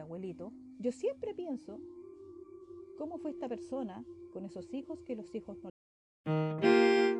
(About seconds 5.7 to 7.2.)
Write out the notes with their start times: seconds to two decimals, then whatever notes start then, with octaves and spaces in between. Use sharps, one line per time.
6.26 D#3
6.62 A#3 F4 G4